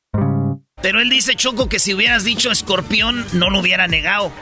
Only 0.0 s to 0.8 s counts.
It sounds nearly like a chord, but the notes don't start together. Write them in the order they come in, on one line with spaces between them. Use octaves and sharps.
G#2 G3 C#3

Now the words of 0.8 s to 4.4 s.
Pero él dice, Choco, que si hubieras dicho escorpión, no lo hubiera negado.